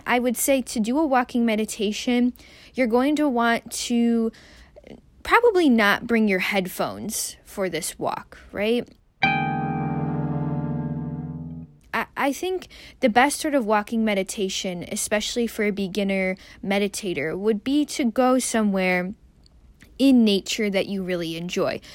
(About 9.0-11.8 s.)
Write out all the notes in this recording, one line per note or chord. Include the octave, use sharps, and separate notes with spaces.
E2 D3 G#3 A#3 G5 G#5